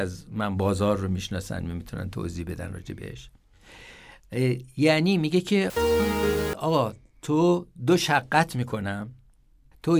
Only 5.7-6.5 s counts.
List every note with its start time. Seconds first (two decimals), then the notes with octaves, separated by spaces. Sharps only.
5.76 D#2 A#4
6.00 G#3
6.23 D#2 G#4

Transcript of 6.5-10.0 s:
آقا تو دو شقت می‌کنم. تو